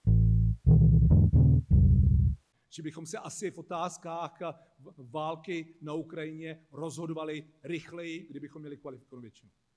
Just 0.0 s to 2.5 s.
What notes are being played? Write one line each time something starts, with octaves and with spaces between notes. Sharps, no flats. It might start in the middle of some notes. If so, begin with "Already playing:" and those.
A1
C2 A#2 D#3 E3
E2 G#2 D3
D#2 A#2 C#3
D#1 C2 F#2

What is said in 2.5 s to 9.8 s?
že bychom se asi v otázkách války na Ukrajině rozhodovali rychleji, kdybychom měli kvalifikovanou většinu.